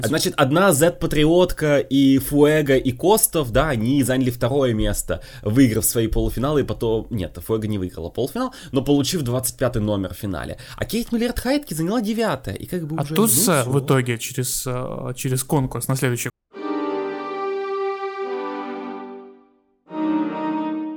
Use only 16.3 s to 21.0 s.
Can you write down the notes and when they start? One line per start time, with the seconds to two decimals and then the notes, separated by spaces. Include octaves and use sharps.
16.54 D#3 G#3 B3 D4 G4
18.22 G3 B3 D4
19.89 D#3 F#3 A3 D4 D#4
20.31 D#4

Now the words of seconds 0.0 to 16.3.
Значит, одна Z-патриотка и Фуэга и Костов, да, они заняли второе место, выиграв свои полуфиналы, и потом... Нет, Фуэга не выиграла полуфинал, но получив 25 номер в финале. А Кейт Миллер от Хайтки заняла девятое. И как бы а уже, тут ну, в итоге через, э, через конкурс, на следующий